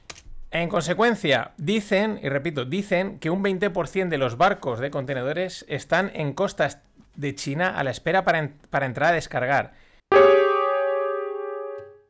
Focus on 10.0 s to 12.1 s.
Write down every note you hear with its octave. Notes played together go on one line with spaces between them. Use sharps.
G4 G#4 C#5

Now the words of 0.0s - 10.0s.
En consecuencia, dicen, y repito, dicen que un 20% de los barcos de contenedores están en costas de China a la espera para, para entrar a descargar.